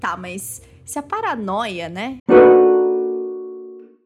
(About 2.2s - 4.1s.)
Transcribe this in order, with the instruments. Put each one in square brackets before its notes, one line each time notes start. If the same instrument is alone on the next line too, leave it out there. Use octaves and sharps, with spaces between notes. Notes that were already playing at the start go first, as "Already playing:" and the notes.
[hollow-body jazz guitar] A#3 D4 D#4 F#4 A4 B4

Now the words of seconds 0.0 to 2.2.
Tá, mas se a paranoia, né?